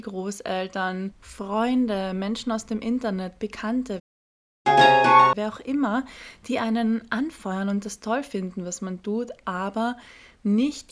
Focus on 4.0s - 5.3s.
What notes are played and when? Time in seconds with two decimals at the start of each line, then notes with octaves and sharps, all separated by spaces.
4.66 C#3 G#4
4.77 C3 C#4 G#5 A#5
5.04 C3 B4 A5 C#6
5.19 A#5